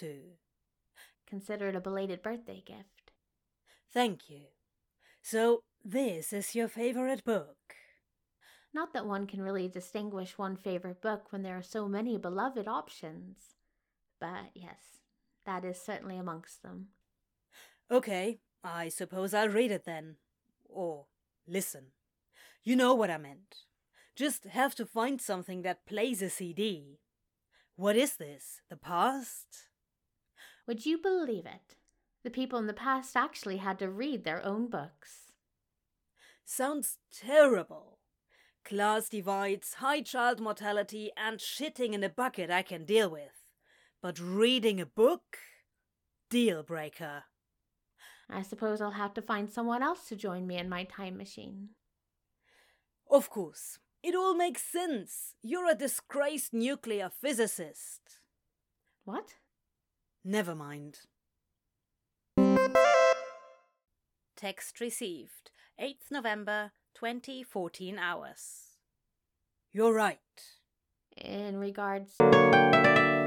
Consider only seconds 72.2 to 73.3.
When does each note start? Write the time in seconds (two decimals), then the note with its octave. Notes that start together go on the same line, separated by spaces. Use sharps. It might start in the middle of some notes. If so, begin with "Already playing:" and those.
Already playing: D3 F#3 A#3
72.32 C#5
72.53 G5
72.73 E5
72.84 D5
72.96 E5